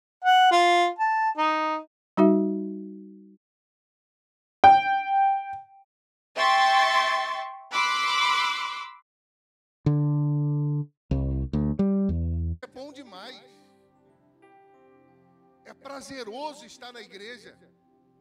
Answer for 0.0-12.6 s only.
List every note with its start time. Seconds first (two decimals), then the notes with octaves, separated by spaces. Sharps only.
0.24 F#5
0.52 F4
0.99 A5
1.38 D#4
2.17 G3 D#4 F#4 E5
4.64 G5
6.35 E5 G5 C6 C#6 A6
7.72 B5 C6 D6 E6 F#6
9.86 D3
11.11 C2
11.53 D2
11.79 G3
12.09 E2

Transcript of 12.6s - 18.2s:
é bom demais, é prazeroso estar na igreja,